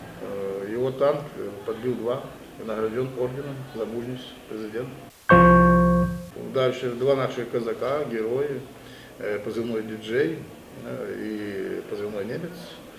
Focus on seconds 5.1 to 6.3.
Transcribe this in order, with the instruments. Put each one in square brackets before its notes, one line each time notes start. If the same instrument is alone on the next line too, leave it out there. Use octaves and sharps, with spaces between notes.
[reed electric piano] C2 F3 C5 C#6 G6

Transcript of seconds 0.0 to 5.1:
э, его танк э, подбил два, награжден орденом за мужность президент.